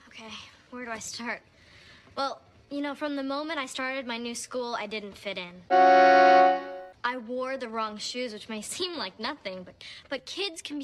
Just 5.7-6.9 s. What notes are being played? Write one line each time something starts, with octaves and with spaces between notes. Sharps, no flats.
C#4 F4 F#4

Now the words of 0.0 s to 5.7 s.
Okay, where do I start? Well, you know, from the moment I started my new school, I didn't fit in.